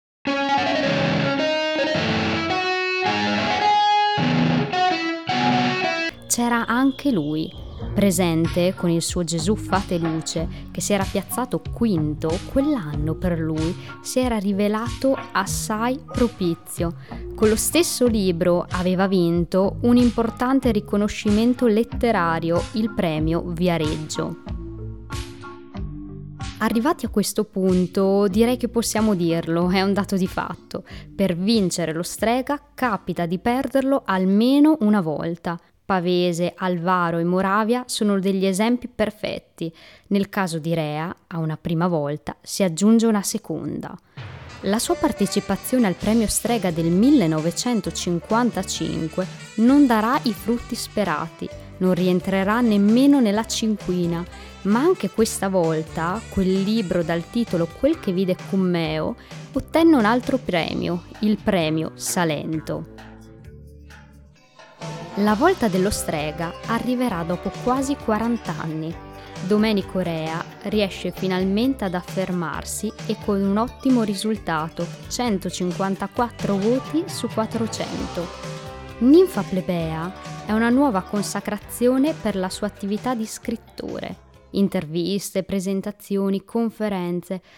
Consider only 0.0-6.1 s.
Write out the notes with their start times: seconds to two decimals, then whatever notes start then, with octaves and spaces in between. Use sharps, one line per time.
0.27 C#4 C#5
0.49 G#5
0.58 F#5
0.66 E5
0.75 D#5
0.83 C#3 E3 G#3 C#4 D#4 C#5
1.39 D#4 D#5
1.78 C#5
1.87 D#5
1.95 F#2 D#3 A3 E4 E5
2.50 F#4 F#5
3.06 G#2 D#3 G#3 D#4 G#4 G#5
3.27 D#5
3.38 E5
3.50 F#5
3.61 G#4 G#5
4.17 C#3 E3 B3 D#4
4.73 F#4 F#5
4.91 E4 E5
5.29 C#3 F#3 B3 F#5
5.40 G#5
5.52 F#4 F#5
5.84 E4 E5